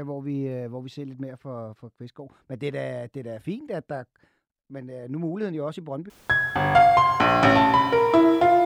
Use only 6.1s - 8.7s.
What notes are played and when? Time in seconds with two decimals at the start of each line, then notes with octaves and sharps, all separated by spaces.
6.30 G#6
6.56 G1
6.75 F5
6.97 C6
7.20 A#1
7.43 A1
7.56 A5
7.74 B5
7.92 A#4
8.14 E4
8.41 F4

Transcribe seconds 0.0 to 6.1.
hvor vi, øh, hvor vi ser lidt mere for, for Kvistgaard. Men det er da, det er da fint, at der... Men øh, nu er muligheden jo også i Brøndby.